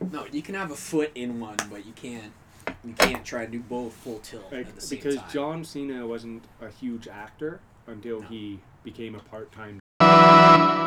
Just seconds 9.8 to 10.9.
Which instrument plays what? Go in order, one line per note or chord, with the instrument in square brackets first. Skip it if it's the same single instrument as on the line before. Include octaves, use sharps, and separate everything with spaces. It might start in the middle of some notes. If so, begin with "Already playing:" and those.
[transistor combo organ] E3 F#3 D4 B4 E5